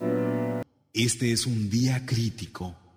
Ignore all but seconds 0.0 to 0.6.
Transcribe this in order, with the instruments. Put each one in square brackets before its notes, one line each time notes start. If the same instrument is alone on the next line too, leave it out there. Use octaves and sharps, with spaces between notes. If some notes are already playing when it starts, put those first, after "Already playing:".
Already playing: [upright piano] A#2 F#3 B3 D4 E5